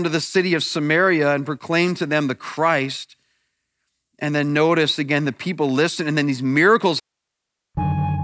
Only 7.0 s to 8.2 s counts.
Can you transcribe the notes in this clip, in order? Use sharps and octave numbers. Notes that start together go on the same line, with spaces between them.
F#2 D3 D#3 G#5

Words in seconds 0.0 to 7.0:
to the city of Samaria and proclaimed to them the Christ. And then notice again, the people listen, and then these miracles